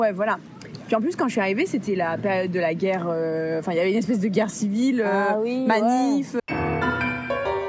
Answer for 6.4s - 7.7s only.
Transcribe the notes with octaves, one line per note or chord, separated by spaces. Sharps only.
D#1 F2 D#4 C#7 E7
B2 B5 F6 A6
G6 D7
C#5
G4 D5 A#5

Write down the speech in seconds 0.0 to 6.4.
Ouais, voilà. Puis en plus, quand je suis arrivée, c'était la période de la guerre. euh, Enfin, il y avait une espèce de guerre civile, euh, Ah oui, manif ouais.